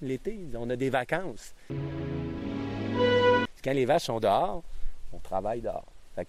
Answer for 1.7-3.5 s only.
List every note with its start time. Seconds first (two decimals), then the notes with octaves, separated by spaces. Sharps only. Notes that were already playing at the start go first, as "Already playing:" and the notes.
Already playing: E2 C#3 E3
2.19 G#2 G3 A#3 C#4 E4
2.94 B4